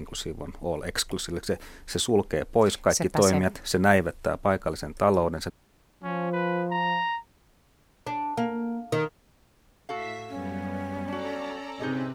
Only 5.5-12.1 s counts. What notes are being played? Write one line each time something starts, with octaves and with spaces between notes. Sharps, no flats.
F3 C#4
B4
A#5
D4
A#3
D#3
A2 F#4 A4 E5 F5 B6
F#2 G3 B3 C#4
D4 F#4 A4 D5 A#5
C3 C4 D#4 G#4 B4 D#5